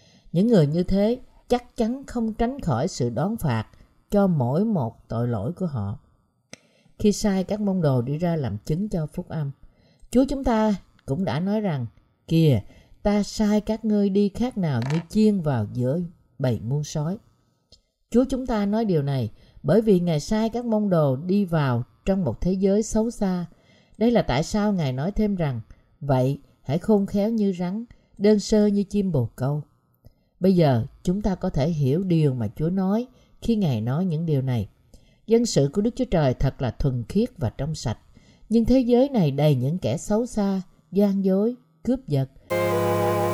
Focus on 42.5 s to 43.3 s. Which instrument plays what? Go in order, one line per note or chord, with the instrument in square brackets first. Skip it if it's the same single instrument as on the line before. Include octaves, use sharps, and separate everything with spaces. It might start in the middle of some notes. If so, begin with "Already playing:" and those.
Already playing: [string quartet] G#2 F3 G#3 C5
B4